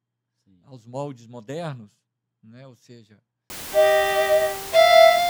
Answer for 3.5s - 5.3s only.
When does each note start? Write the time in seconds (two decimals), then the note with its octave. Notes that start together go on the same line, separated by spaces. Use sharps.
3.75 G4 D#5
4.73 E5 F5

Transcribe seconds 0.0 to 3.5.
Sim. aos moldes modernos, né? ou seja,